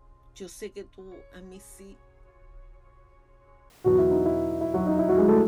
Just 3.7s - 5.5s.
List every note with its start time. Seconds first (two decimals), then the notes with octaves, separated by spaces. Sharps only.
3.84 E2 B2 F#3 B3 F#4
3.98 E4
4.11 D#4
4.26 E4
4.61 E4
4.74 F#3 F#4
4.87 D#4
4.99 E4
5.09 F#3 F#4
5.18 G#3 G#4
5.28 A3 A4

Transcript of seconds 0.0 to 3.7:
yo sé que tú a mí sí.